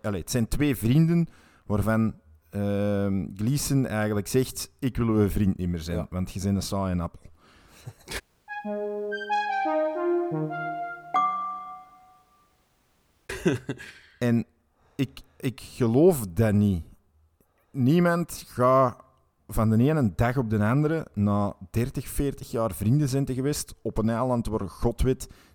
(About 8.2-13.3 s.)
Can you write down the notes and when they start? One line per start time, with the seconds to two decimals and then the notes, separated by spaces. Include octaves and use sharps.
8.48 G#5
8.64 G#3
9.11 G6
9.29 G#5
9.49 G5
9.65 D#4
9.95 F4
10.31 D#3
10.49 F5
11.14 F#5 D6